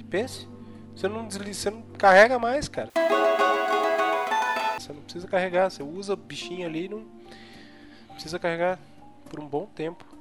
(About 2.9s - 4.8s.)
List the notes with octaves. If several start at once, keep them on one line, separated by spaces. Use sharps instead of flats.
E4
G#4 C#5 F#5
E4
G#4 C#5 F#5
E4
G#4 C#5 F#5
E4
G#4 C#5 F#5
B4
E5
A5
B4
E5 A5